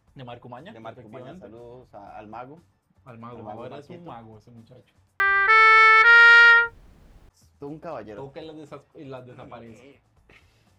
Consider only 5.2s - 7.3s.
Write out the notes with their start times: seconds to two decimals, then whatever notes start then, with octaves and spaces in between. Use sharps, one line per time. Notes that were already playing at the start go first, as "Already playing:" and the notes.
Already playing: G4
5.48 A4
6.04 A#4